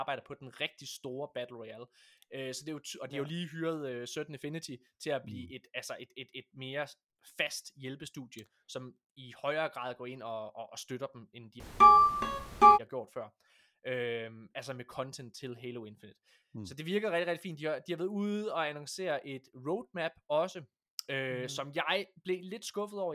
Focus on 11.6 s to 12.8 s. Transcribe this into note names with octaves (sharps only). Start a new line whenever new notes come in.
G#4 D6
C#5
G#4 D6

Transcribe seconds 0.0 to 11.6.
arbejder på den rigtig store Battle Royale. Øh, så det er jo, og de har jo lige hyret øh, Certain Affinity til at blive et, altså et, et, et mere fast hjælpestudie, som i højere grad går ind og, og, og støtter dem, end de